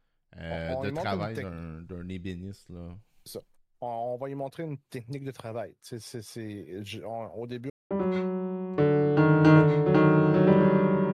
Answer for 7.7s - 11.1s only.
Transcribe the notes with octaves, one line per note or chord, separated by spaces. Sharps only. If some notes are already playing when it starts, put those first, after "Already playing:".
G3
F#3
D3
D#3
D#3
D3
F#3
D#3
F#3
G3
F#3